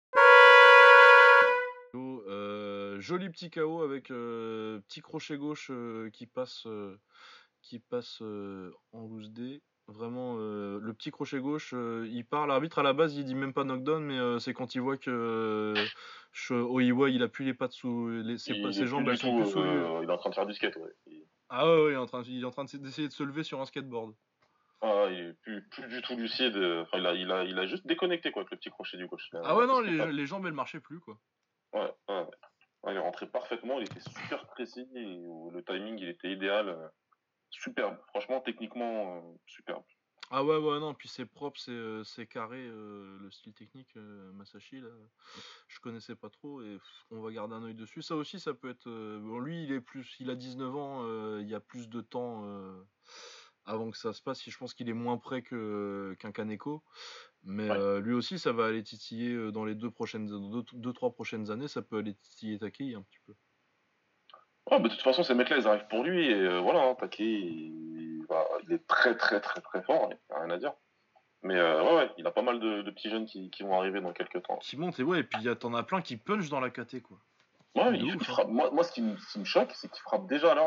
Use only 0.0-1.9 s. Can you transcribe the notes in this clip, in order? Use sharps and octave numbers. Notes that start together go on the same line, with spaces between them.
A#4 B4 C#5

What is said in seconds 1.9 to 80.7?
Euh, joli petit KO avec euh, petit crochet gauche euh, qui passe, qui passe en loose D. Vraiment, le petit crochet gauche, il part. L'arbitre à la base, il dit même pas knockdown, mais c'est quand il voit que Oiwa, il appuie les pattes sous les, ses, Il plus jambes, elles sont plus sous. il est en train de faire du skate, ouais. Il- Ah ouais, ouais, il est en train, il est en train de- d'essayer de se lever sur un skateboard. Ah, il est plus, plus du tout lucide. Enfin, il a, il a, il a juste déconnecté, quoi, avec le petit crochet du gauche. Ah ouais, non, les, pas- les jambes, elles marchaient plus, quoi. Ouais, ouais, il est rentré parfaitement, il était super précis, et le timing, il était idéal. Superbe, franchement, techniquement, euh, superbe. Ah ouais, ouais, non, puis c'est propre, c'est euh, carré, euh, le style technique, euh, Masashi, là, je connaissais pas trop, et pff, on va garder un œil dessus. Ça aussi, ça peut être... bon, lui, il est plus, il a 19 ans, il y a plus de temps avant que ça se passe, je pense qu'il est moins prêt que qu'un Kaneko, mais Ouais. euh, lui aussi, ça va aller titiller euh, dans les deux prochaines, deux, deux, trois prochaines années, ça peut aller titiller Takei un petit peu. Ouais, mais de toute façon, ces mecs-là, ils arrivent pour lui, et euh, voilà, hein, Take, il- est très très très très fort, il n'y a rien à dire. Mais euh, ouais, ouais, il a pas mal de, de petits jeunes qui, qui vont arriver dans quelques temps. Qui monte et ouais, et puis y a- t'en as plein qui punch dans la KT quoi. Ouais, De il, ouf, il hein. moi, moi, ce qui me, ce qui me choque, c'est qu'il frappe déjà à leur